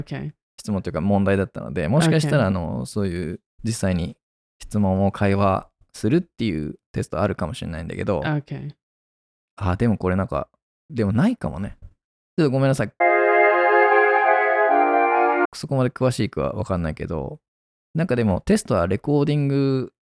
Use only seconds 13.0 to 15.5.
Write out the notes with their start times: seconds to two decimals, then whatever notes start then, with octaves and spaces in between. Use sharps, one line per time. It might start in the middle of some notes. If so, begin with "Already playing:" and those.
Already playing: F4 G#4 C5 D#5 F5
13.79 F#5
13.89 G5
14.02 F#5
14.13 G5
14.24 E5 F#5
14.66 D4 F4 A#4 F5 G5
14.90 F5 G5
15.11 F#5 G#5